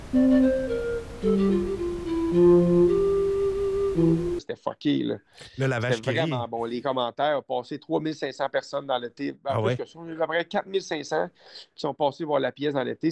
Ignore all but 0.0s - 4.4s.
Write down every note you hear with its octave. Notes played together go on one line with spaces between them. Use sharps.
C4 D5
D5
C5
A#4
G3 A4
G4
F4
G4
F4
E4
F3 F4
G4
E3 F4
G4
F4